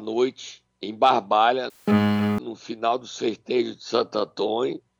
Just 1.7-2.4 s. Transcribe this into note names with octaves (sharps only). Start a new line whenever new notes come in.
G#2 G#3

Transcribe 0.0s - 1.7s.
noite, em Barbalha,